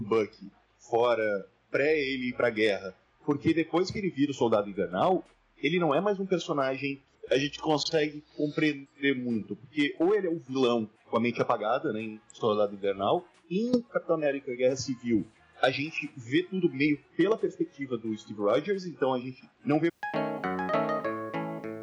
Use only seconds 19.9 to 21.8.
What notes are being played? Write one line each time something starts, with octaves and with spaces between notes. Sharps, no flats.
G#5
D#3 A3 C#4
F#2 F#5
G#5
D#5
D#3 A3 C#4 E5
D#5
A2 C#5
E3 A3 C#4
A2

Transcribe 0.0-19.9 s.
Buck fora pré ele ir pra guerra. Porque depois que ele vira o Soldado Invernal, ele não é mais um personagem a gente consegue compreender muito. Porque ou ele é o vilão com a mente apagada, né, em Soldado Invernal, em Capitão América Guerra Civil a gente vê tudo meio pela perspectiva do Steve Rogers, então a gente não vê